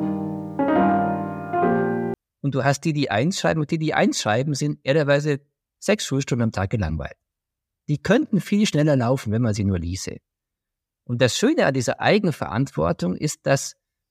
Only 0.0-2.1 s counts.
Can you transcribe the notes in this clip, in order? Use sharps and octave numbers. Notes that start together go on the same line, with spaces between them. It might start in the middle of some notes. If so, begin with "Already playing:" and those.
Already playing: G2 D#3
C#4
D#4
G2 D#3 F4
F4
A#2 F3 G4